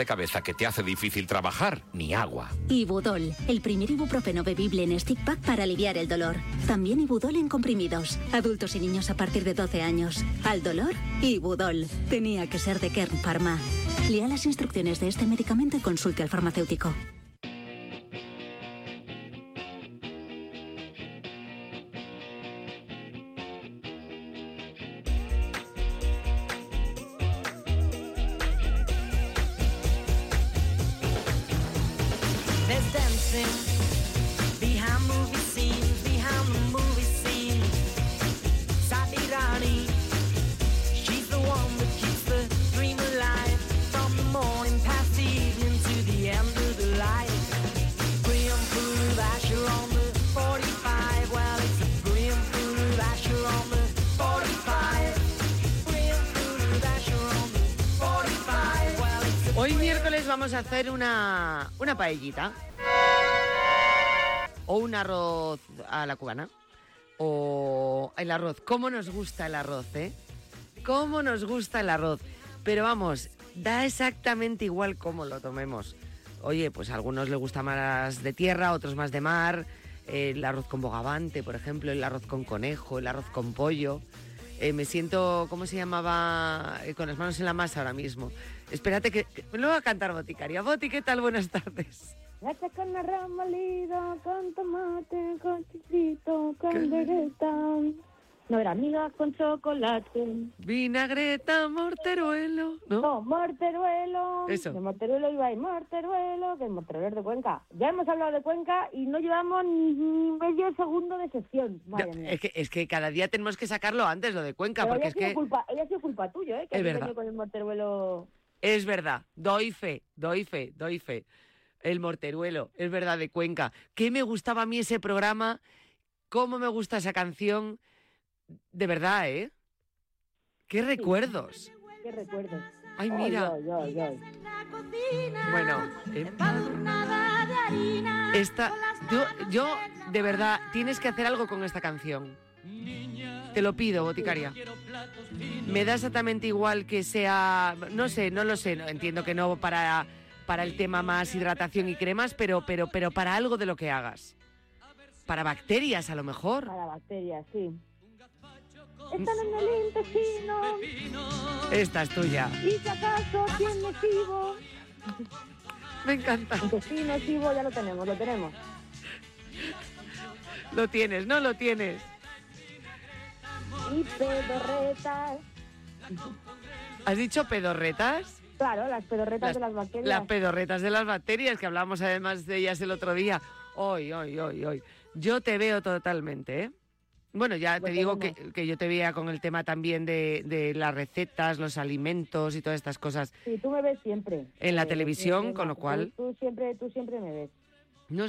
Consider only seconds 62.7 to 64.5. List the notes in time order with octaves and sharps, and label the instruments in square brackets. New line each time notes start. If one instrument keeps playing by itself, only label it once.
[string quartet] B4 C#5 F5 F#5 B5
C#5 D5 F5 F#5 A#5 C6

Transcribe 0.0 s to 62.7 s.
cabeza que te hace difícil trabajar, ni agua. Ibudol, el primer ibuprofeno bebible en stick pack para aliviar el dolor. También Ibudol en comprimidos. Adultos y niños a partir de 12 años. Al dolor, Ibudol. Tenía que ser de Kern Pharma. Lea las instrucciones de este medicamento y consulte al farmacéutico. Paellita